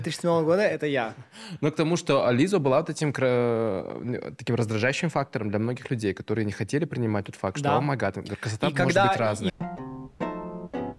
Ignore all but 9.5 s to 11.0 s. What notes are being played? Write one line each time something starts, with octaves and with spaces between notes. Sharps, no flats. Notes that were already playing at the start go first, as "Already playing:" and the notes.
F3 F#3 F5
D2 C3
F3 F#3 A3 D#4 C5 E5
G#2 C3 F3 B3 C#4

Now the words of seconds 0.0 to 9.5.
2007 года, это я. Но к тому, что Лиза была вот этим кра- таким раздражающим фактором для многих людей, которые не хотели принимать тот факт, что, Да. о май гад, красота И может когда, быть разной.